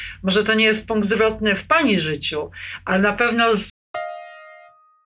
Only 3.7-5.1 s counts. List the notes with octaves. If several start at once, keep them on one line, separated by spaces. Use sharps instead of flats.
D#5 F5 D#6